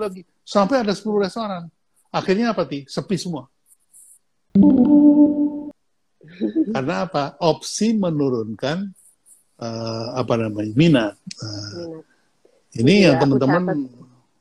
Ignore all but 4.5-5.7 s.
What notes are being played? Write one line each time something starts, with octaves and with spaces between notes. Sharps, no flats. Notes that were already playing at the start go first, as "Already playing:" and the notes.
G3
D4
C4
B3
D4